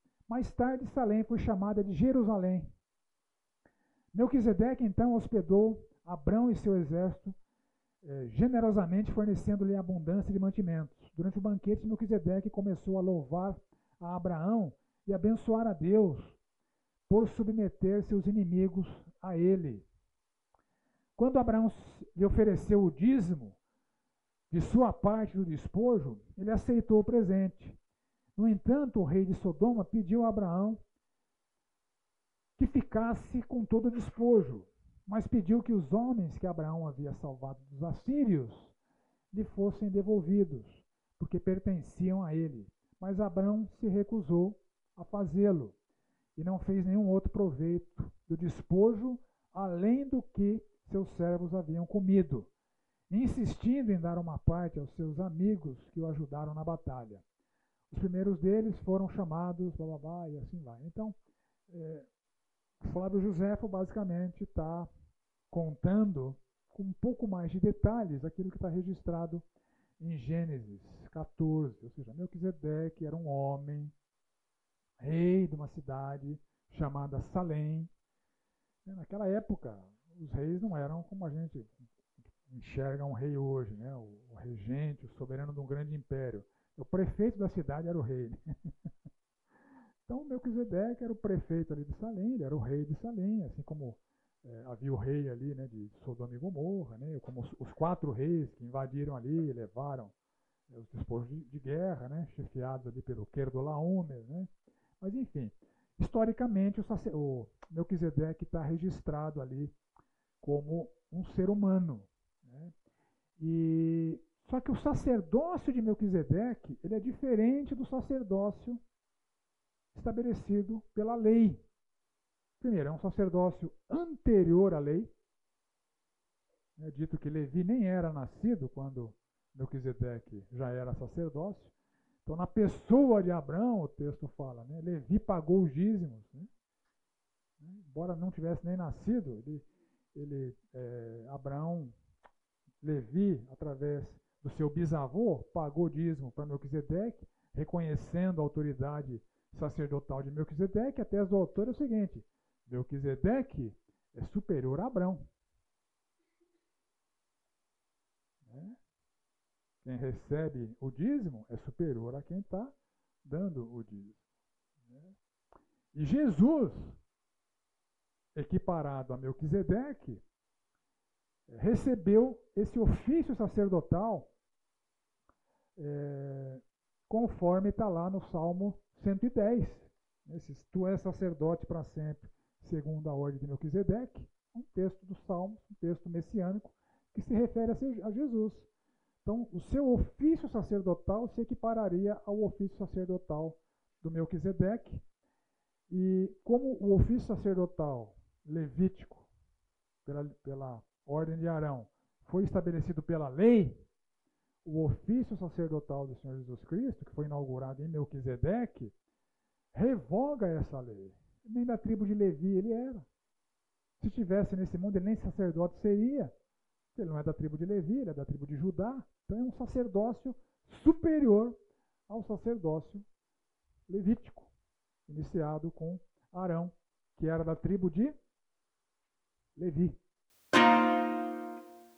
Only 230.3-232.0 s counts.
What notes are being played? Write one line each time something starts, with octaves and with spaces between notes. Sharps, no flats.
A#3 D#4 F4 C5